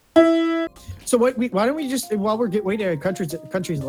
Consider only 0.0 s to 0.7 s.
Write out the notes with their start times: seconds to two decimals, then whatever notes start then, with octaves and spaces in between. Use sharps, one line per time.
0.16 E4